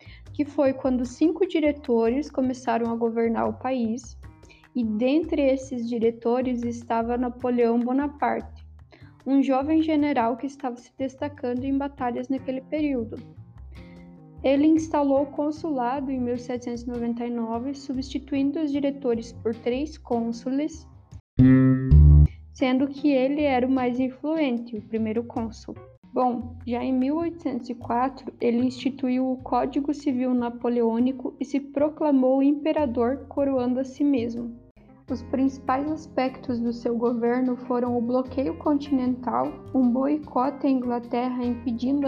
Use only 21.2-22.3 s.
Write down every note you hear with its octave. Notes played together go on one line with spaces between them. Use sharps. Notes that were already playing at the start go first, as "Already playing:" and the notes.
C3
D2